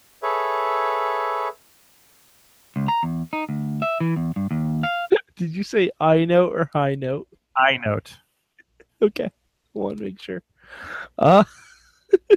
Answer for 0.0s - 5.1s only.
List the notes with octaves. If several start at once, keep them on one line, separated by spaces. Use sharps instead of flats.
G#4 A4 B4 C#5 E5
C#2
A#5
E2
D#4
D2
E5
E3
E2
G2
D#2
F5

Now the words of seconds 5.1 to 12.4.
Did you say I note or high note? High note. Okay. I want to make sure. Uh